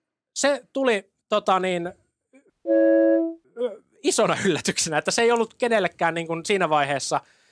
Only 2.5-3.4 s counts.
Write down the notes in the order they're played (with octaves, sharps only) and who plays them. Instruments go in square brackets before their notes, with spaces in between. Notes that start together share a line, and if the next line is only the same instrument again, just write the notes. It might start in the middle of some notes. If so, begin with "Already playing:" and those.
[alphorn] E4 [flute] C#5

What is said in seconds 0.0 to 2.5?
Se tuli tota niin,